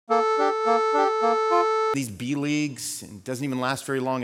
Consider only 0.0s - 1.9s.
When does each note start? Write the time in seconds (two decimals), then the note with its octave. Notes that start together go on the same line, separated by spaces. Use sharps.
0.09 A#3 A4
0.38 D4 G4
0.66 A#3
0.94 D4 G4
1.22 A#3
1.51 F4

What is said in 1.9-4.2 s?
these B leagues and doesn't even last very long